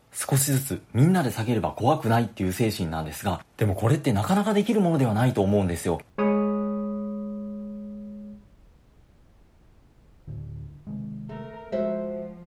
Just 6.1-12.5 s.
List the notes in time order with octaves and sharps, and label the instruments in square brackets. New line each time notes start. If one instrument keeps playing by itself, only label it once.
[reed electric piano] G#3 C#5 B5 D#6
[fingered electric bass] D2 A2 D3
C3 D#3 G#3
[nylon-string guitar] A3 [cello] A#4
[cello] F3 [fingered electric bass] G#3 [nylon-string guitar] F#4 C5 E5